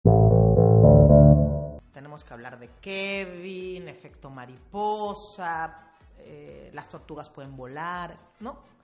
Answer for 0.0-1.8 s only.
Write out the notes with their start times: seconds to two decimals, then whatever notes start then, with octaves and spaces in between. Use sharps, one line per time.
0.05 A1
0.31 A1
0.57 A1
0.83 D2
1.09 D2